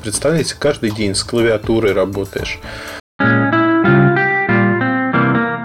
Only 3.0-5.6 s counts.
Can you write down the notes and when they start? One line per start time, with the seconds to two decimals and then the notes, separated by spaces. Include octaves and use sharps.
3.20 A#2 G#3 C#4
3.53 E4
3.84 C#3 G3 F4
4.16 G4
4.49 A#2 G3 F4
4.81 C4
5.13 C3 E3 G3 A#3
5.35 A#3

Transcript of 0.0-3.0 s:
Представляете, каждый день с клавиатурой работаешь.